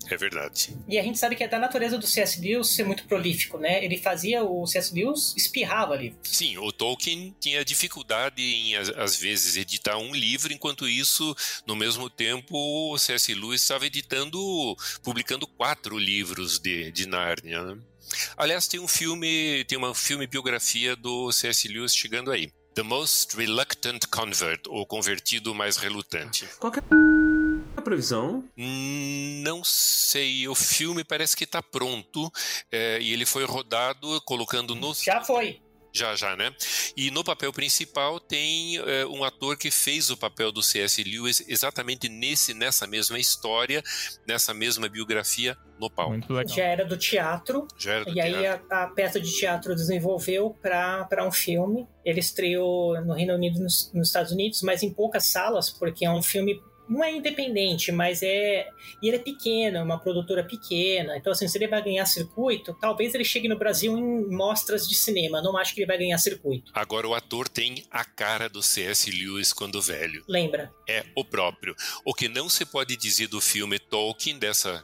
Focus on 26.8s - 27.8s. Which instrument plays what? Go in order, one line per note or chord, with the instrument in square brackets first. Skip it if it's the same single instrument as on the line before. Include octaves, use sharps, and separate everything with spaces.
[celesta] D#4 F#6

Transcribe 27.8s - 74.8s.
a previsão? Não sei. O filme parece que está pronto é, e ele foi rodado colocando no. Já foi. Já, já, né? E no papel principal tem é, um ator que fez o papel do C.S. Lewis exatamente nesse, nessa mesma história, nessa mesma biografia no palco. Já era do teatro. Já era do e teatro. aí a, a, peça de teatro desenvolveu para um filme. Ele estreou no Reino Unido, nos, nos Estados Unidos, mas em poucas salas, porque é um filme não é independente, mas é. E ele é pequeno, é uma produtora pequena. Então, assim, se ele vai ganhar circuito, talvez ele chegue no Brasil em mostras de cinema. Não acho que ele vai ganhar circuito. Agora, o ator tem a cara do C.S. Lewis quando velho. Lembra? É o próprio. O que não se pode dizer do filme Tolkien, dessa